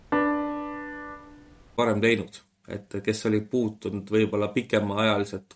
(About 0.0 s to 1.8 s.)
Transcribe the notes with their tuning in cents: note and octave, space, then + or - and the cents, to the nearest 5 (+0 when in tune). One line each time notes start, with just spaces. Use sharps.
D4 +0 B4 -10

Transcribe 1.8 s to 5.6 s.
varem teinud et kes olid puutunud võib-olla pikemaajaliselt